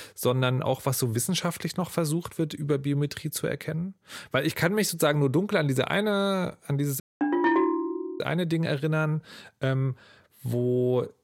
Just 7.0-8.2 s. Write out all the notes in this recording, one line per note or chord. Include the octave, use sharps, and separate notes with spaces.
D4
F4
E4
F#4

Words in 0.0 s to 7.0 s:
sondern auch was so wissenschaftlich noch versucht wird, über Biometrie zu erkennen? Weil ich kann mich sozusagen nur dunkel an diese eine, an dieses